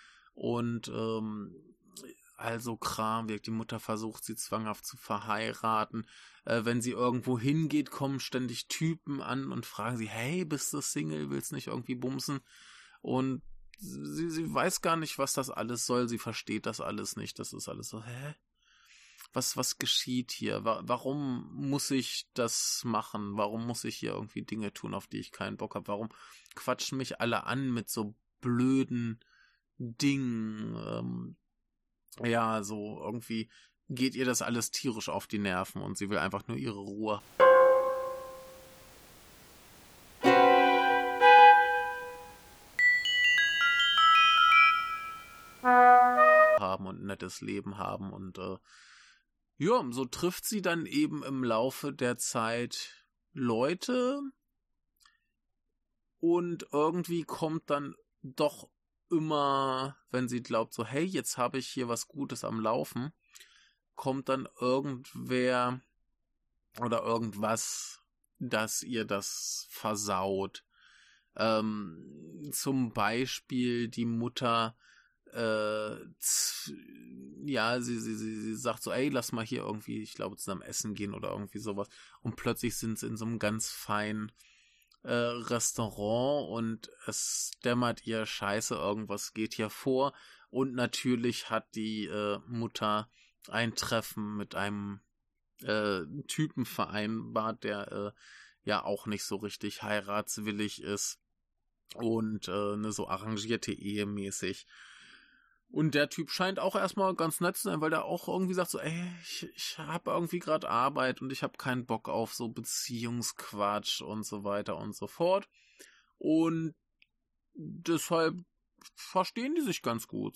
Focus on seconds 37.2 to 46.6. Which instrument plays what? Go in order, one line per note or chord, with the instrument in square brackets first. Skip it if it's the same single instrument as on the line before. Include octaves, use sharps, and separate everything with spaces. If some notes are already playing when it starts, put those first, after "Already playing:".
[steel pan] C5 C#5
[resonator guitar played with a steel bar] C#4 F#4 C5 [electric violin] B4 [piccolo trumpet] G5
[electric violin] B4 [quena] G#5 [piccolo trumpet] G6
[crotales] B6
F#7
F7
G#6
F6
G7
E6
D#7
F6
D7
[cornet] B3
D#5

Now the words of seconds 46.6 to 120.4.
haben und ein nettes Leben haben und äh, ja, so trifft sie dann eben im Laufe der Zeit Leute und irgendwie kommt dann doch immer, wenn sie glaubt, so, hey, jetzt habe ich hier was Gutes am Laufen, kommt dann irgendwer oder irgendwas dass ihr das versaut. Ähm, zum Beispiel die Mutter, äh, ja, sie, sie, sie, sie sagt so, ey, lass mal hier irgendwie, ich glaube, zusammen essen gehen oder irgendwie sowas. Und plötzlich sind sie in so einem ganz feinen äh, Restaurant und es dämmert ihr Scheiße, irgendwas geht hier vor. Und natürlich hat die äh, Mutter ein Treffen mit einem äh, Typen vereinbart, der äh, ja auch nicht so richtig heiratswillig ist und äh, ne, so arrangierte Ehe mäßig. Und der Typ scheint auch erstmal ganz nett zu sein, weil der auch irgendwie sagt so, ey, ich, ich habe irgendwie gerade Arbeit und ich habe keinen Bock auf so Beziehungsquatsch und so weiter und so fort. Und deshalb verstehen die sich ganz gut.